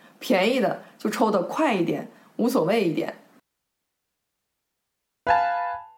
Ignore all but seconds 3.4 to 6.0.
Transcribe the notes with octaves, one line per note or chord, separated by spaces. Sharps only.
B4 F5 G#5 A5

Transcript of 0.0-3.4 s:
便宜的就抽的快一点，无所谓一点。